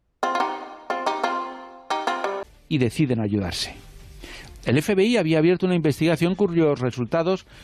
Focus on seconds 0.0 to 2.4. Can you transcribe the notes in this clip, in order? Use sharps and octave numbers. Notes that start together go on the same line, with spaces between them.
C4 F4
F4
D#4 G4
C4 F4
D#4 G4
C4 F4
D#4 G4
C4 F4
G3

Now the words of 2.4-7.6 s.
y deciden ayudarse. El FBI había abierto una investigación cuyos resultados